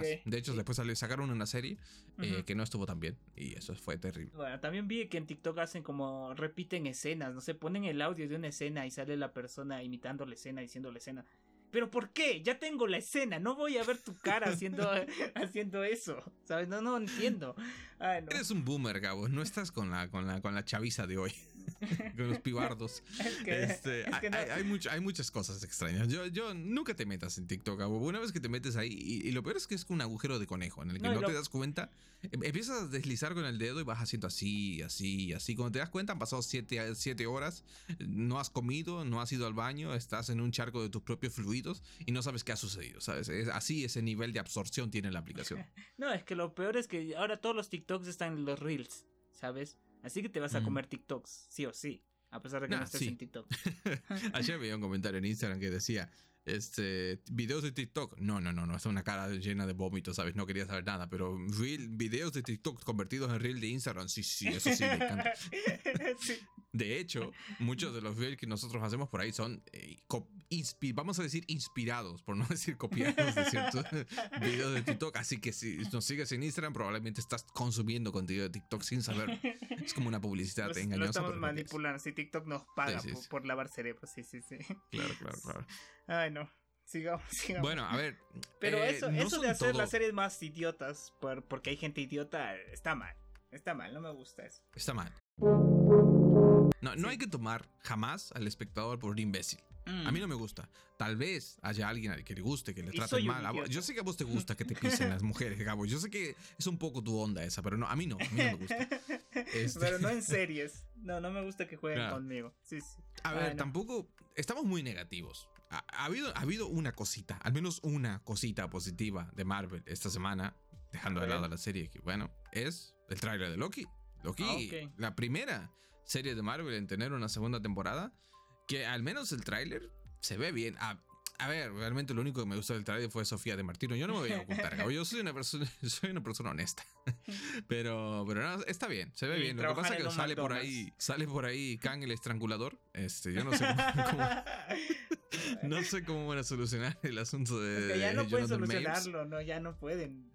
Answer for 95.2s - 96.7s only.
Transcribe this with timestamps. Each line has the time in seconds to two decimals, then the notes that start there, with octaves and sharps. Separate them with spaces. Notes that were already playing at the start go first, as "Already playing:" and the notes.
95.41 D2 D3 F3 G#3
95.86 G#3
96.31 G#3